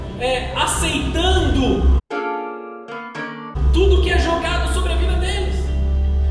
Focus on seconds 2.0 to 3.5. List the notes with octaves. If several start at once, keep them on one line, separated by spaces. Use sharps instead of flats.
A#3 C#4 D4 F4 G#4 A4
A#3 B3
D#3 A#3 C#4 D4 A4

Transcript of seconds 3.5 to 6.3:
tudo que é jogado sobre a vida deles.